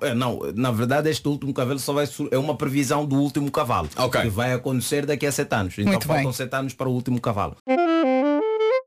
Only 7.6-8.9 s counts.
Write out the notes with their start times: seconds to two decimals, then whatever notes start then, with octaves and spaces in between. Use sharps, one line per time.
7.68 C4
7.77 F4
7.86 E4
8.04 C4
8.23 D4
8.40 A4
8.59 A4
8.71 C5